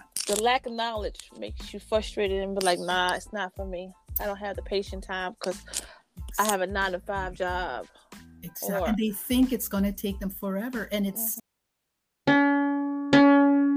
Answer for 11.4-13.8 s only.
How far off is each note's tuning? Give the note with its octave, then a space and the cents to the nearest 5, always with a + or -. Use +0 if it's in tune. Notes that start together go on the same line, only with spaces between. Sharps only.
C#4 +40
C#4 +30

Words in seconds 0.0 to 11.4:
the lack of knowledge makes you frustrated and be like, nah, it's not for me. I don't have the patient time because I have a nine to five job. Exactly. Or- And they think it's going to take them forever and it's